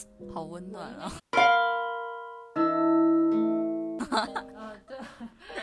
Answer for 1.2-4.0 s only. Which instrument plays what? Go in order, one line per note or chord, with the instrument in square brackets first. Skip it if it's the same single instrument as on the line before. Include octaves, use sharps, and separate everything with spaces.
[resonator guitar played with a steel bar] A#4 F5 [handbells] B5 C6
[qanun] E3 E4 [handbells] D4 D#5 E6
[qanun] A3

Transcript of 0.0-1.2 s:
好温暖啊。